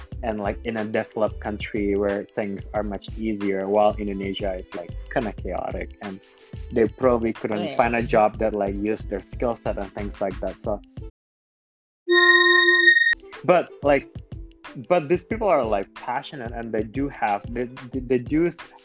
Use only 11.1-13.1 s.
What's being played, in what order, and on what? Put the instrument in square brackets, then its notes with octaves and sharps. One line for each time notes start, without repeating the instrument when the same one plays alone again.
[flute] F4 [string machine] A#6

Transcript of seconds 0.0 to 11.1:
and like in a developed country where things are much easier while indonesia is like kind of chaotic and they probably couldn't oh, yeah. find a job that like use their skill set and things like that so